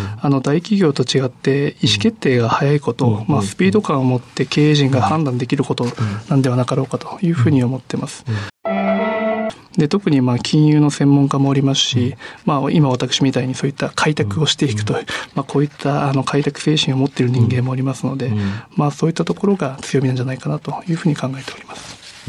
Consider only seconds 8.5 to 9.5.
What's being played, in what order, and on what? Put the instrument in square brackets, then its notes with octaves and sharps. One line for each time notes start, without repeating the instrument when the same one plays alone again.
[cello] G3 [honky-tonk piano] E5
[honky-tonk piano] F5
E5
[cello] A3 [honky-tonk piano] A#4
[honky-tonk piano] A4
F5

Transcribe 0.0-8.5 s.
うん、あの、大企業と違って、意思決定が早いこと、うん、まあ、スピード感を持って経営陣が判断できることなんではなかろうかというふうに思ってます。